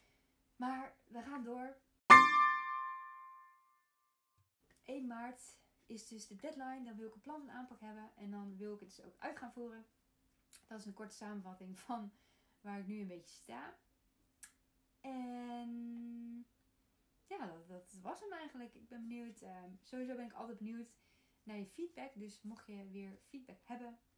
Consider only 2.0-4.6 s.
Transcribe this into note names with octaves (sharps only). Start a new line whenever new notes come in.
C6 D6 A6 C7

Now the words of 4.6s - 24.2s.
1 maart is dus de deadline. Dan wil ik een plan en aanpak hebben. En dan wil ik het dus ook uit gaan voeren. Dat is een korte samenvatting van waar ik nu een beetje sta. En ja, dat, was hem eigenlijk. Ik ben benieuwd. Uh, sowieso ben ik altijd benieuwd naar je feedback. Dus mocht je weer feedback hebben,